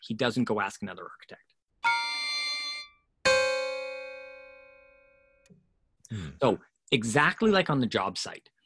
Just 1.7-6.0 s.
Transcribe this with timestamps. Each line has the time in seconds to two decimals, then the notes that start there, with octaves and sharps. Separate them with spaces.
1.85 A#5 D6 F6 C7 C#7
3.26 C#4 C5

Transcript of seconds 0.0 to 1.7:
he doesn't go ask another architect.